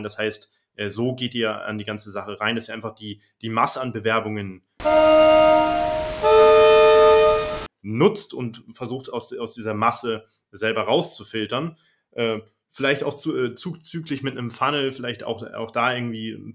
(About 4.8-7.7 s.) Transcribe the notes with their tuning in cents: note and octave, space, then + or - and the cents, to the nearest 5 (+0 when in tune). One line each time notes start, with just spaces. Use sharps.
D#4 +0 F5 +0
A4 +0 D#5 -20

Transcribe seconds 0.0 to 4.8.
Das heißt, äh, so geht ihr an die ganze Sache rein, dass ihr einfach die, die Masse an Bewerbungen